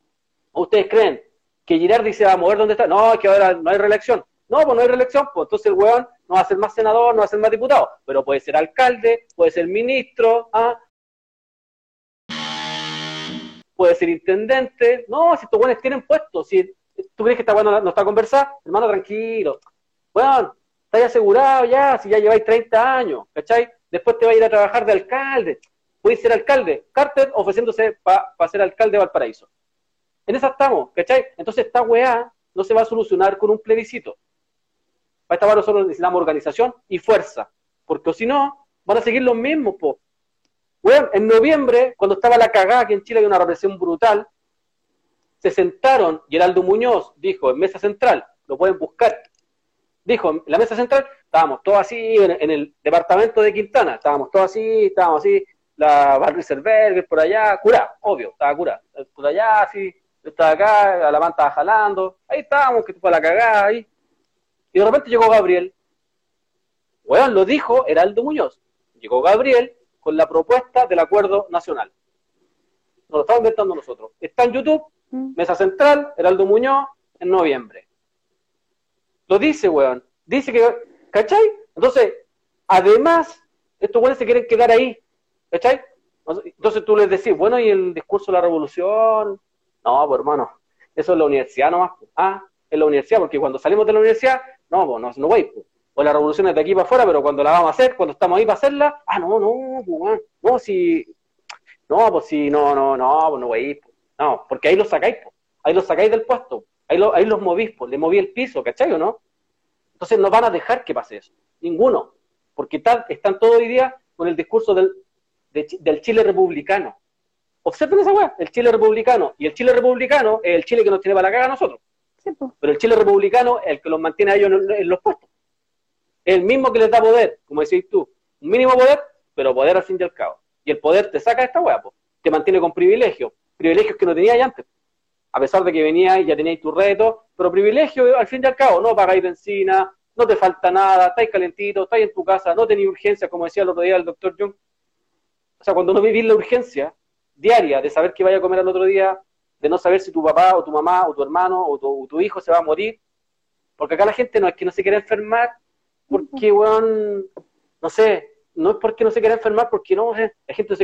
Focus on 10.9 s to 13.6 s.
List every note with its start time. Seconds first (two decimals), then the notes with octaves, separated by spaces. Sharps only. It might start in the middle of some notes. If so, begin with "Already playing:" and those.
12.30 D#2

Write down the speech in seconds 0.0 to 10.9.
¿O ustedes creen que Girardi se va a mover donde está? No, que ahora no hay reelección. No, pues no hay reelección, pues entonces el weón no va a ser más senador, no va a ser más diputado, pero puede ser alcalde, puede ser ministro, ¿ah?